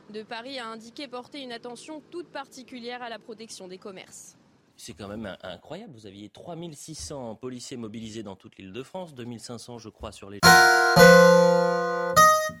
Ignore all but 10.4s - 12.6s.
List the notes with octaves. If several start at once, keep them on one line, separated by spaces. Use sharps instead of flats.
E4 F4 A#4 F#5
F3 B4
D#5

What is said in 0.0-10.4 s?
de Paris a indiqué porter une attention toute particulière à la protection des commerces. C'est quand même incroyable. Vous aviez 3600 policiers mobilisés dans toute l'île de France, 2500 je crois sur les